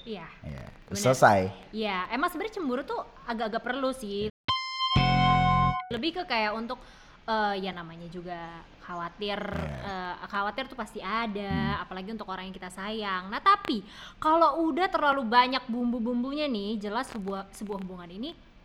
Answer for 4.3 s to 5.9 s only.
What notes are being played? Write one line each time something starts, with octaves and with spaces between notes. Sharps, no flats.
C6
F1 C3 F#5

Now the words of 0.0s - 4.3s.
Iya. Iya. Bener. Selesai. Iya, emang sebenarnya cemburu tuh agak-agak perlu sih.